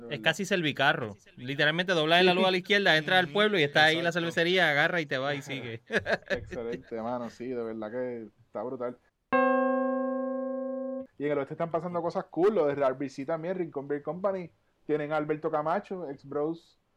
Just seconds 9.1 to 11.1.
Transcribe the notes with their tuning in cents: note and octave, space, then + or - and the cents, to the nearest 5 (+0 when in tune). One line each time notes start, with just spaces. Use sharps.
C4 -45 C5 +40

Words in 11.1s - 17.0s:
Y en el oeste están pasando cosas cool, lo de RBC también, Rincon Beer Company. Tienen a Alberto Camacho, ex Bros,